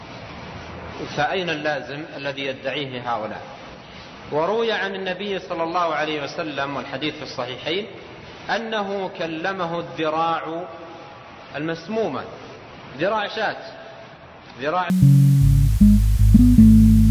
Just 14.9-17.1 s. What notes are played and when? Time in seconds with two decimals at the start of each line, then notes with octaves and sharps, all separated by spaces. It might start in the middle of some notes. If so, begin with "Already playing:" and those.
Already playing: F#3
15.02 C#3
15.41 G#1
15.80 G#1 G#3
16.19 G#1
16.34 A3
16.39 B3
16.58 G#1 A3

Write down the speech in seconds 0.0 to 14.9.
فأين اللازم الذي يدعيه هؤلاء؟ وروي عن النبي صلى الله عليه وسلم والحديث في الصحيحين أنه كلمه الذراع المسمومة ذراع شاة ذراع